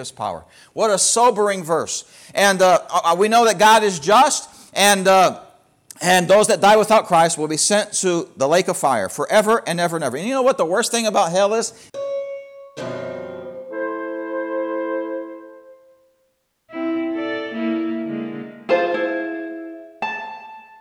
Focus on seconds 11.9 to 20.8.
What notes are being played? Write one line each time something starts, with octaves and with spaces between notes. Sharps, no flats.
C#5
F#2 B2 D#3 F3 G3 C4
A3 E4 C5
C4 E4
A4 D5
A#3 E4
D3 G#3 A#3
F4 G#4 C5 F5 A5
E4
A5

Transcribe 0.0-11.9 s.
his power. What a sobering verse. And uh, uh, we know that God is just, and, uh, and those that die without Christ will be sent to the lake of fire forever and ever and ever. And you know what the worst thing about hell is?